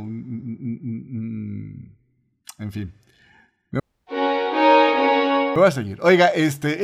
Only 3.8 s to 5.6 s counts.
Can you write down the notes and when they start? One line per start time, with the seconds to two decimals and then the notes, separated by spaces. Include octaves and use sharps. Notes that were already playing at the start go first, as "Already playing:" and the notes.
4.11 C#4 F#4 A#4
4.54 D#4 A#4 C#5 G#5
4.96 C#4 F#4 A#4 C#5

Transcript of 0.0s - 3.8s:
en fin. Me